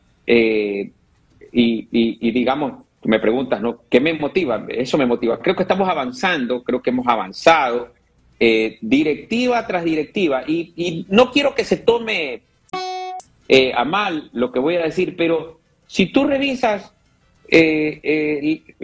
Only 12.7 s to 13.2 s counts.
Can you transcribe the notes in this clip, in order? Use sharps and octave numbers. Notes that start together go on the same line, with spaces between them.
F#4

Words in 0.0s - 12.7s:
eh, y, y, digamos, me preguntas, ¿no? ¿Qué me motiva? Eso me motiva. Creo que estamos avanzando, creo que hemos avanzado eh, directiva tras directiva. Y, no quiero que se tome